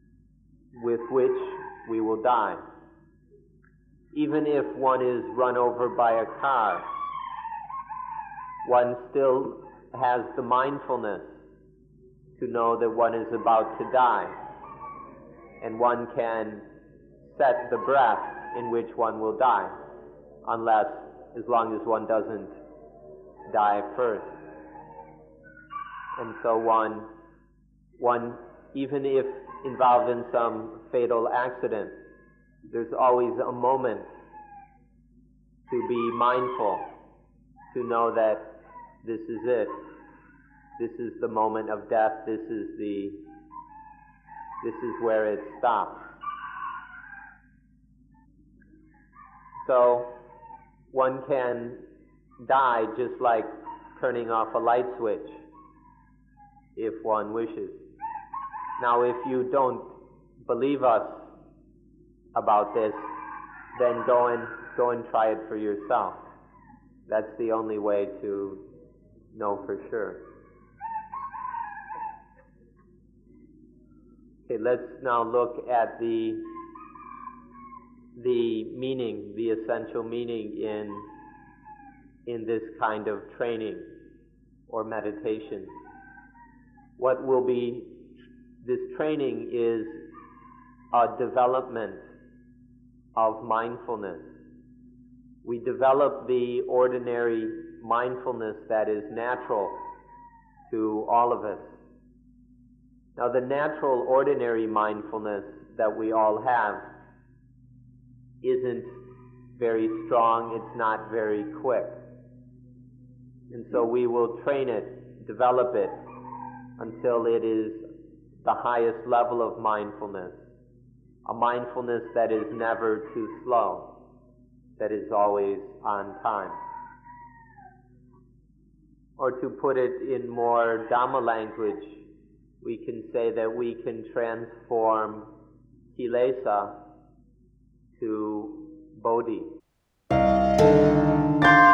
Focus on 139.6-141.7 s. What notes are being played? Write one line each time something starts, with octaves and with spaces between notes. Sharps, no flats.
C2 D#5 F5
D3 D#3 A4
F5 C6 D6 G6 A6